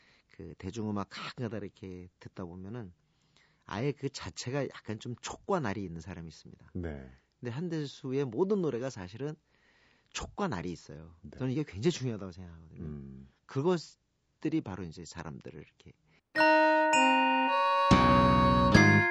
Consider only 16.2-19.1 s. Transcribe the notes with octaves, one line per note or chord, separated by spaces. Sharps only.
D#4 A#5 F#6 A#6
C4 A#5 D#7 F7
C#5
B1 E2 C#3
G#2 D#3 G3 F4 G#6 C7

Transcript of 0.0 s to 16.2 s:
그 대중음악 가끔가다 이렇게 듣다 보면은 아예 그 자체가 약간 좀 촉과 날이 있는 사람이 있습니다. 네. 근데 한대수의 모든 노래가 사실은 촉과 날이 있어요. 네. 저는 이게 굉장히 중요하다고 생각하거든요. 음. 그것들이 바로 이제 사람들을 이렇게